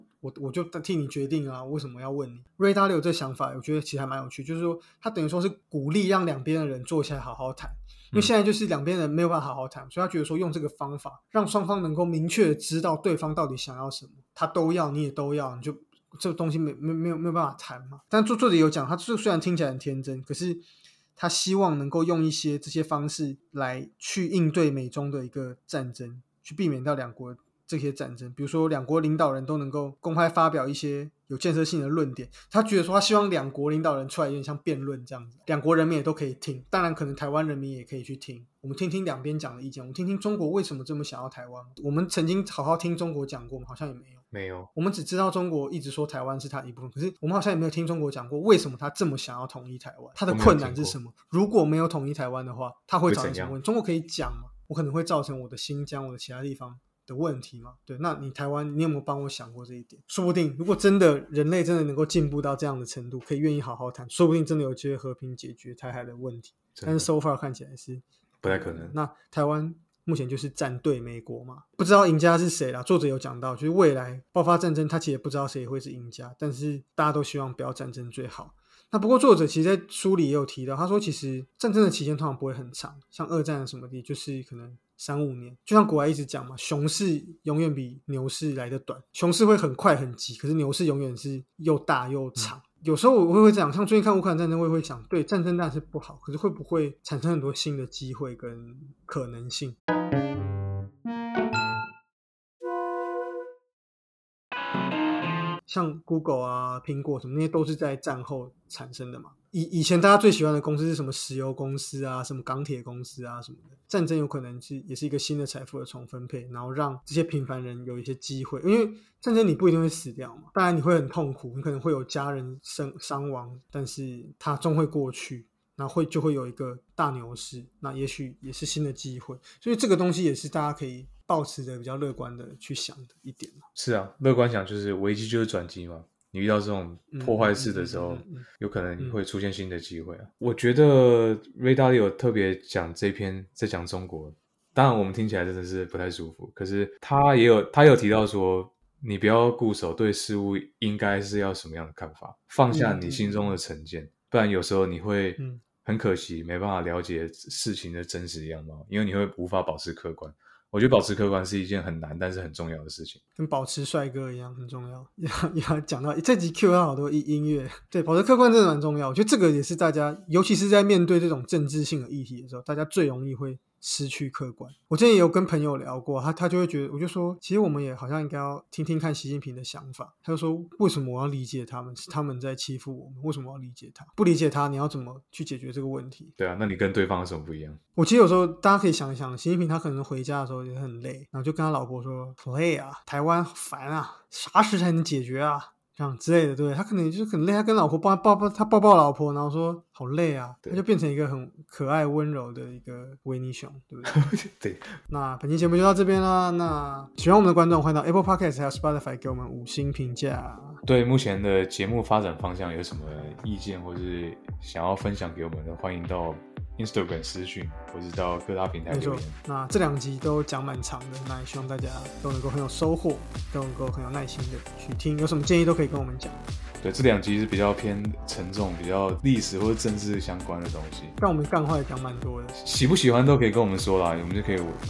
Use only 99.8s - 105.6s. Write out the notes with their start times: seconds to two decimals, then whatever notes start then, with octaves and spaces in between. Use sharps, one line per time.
99.88 F3 D#4 B4 G#5
100.12 C#3 D4
100.34 G2
101.05 A#3
101.35 A3 F#4 F#5
101.53 A2 A5 F6 E7
102.62 F4 B4
104.53 C#4 B4
104.74 C3 F#3 A3
104.92 F3 A#3 D#4
105.22 B2 D3 E3 F3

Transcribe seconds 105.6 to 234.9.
像 Google 啊、苹果什么那些都是在战后产生的嘛。以以前大家最喜欢的公司是什么？石油公司啊，什么钢铁公司啊，什么的。战争有可能是也是一个新的财富的重分配，然后让这些平凡人有一些机会。因为战争你不一定会死掉嘛，当然你会很痛苦，你可能会有家人生伤亡，但是它终会过去。那会就会有一个大牛市，那也许也是新的机会，所以这个东西也是大家可以保持着比较乐观的去想的一点是啊，乐观想就是危机就是转机嘛。你遇到这种破坏式的时候，嗯嗯嗯嗯有可能会出现新的机会啊。我觉得 Ray Dalio 有特别讲这篇在讲中国，当然我们听起来真的是不太舒服，可是他也有他有提到说，你不要固守对事物应该是要什么样的看法，放下你心中的成见，不然有时候你会嗯很可惜没办法了解事情的真实样貌，因为你会无法保持客观。我觉得保持客观是一件很难但是很重要的事情。跟保持帅哥一样很重要。要 要讲到这集 Q 到好多音音乐，对，保持客观真的蛮重要。我觉得这个也是大家，尤其是在面对这种政治性的议题的时候，大家最容易会失去客观。我之前也有跟朋友聊过，他他就会觉得，我就说，其实我们也好像应该要听听看习近平的想法。他就说，为什么我要理解他们？是他们在欺负我们，为什么我要理解他？不理解他，你要怎么去解决这个问题？对啊，那你跟对方有什么不一样？我其实有时候大家可以想一想，习近平他可能回家的时候也很累，然后就跟他老婆说：“好累啊，台湾好烦啊，啥时才能解决啊？”这样之类的，对他可能就是很累，他跟老婆抱抱抱，他抱抱老婆，然后说好累啊，他就变成一个很可爱温柔的一个维尼熊，对不对？对，那本期节目就到这边啦。那喜欢我们的观众，欢迎到 Apple Podcast 还有 Spotify 给我们五星评价。对目前的节目发展方向有什么意见，或是想要分享给我们的，欢迎到 Instagram 私讯，或是到各大平台没错留言。，那这两集都讲蛮长的，那也希望大家 都能够很有收获，都能够很有耐心的去听，有什么建议都可以跟我们讲。对，这两集是比较偏沉重、比较历史或者政治相关的东西。但我们干话也讲蛮多的，喜不喜欢都可以跟我们说啦，我们就可以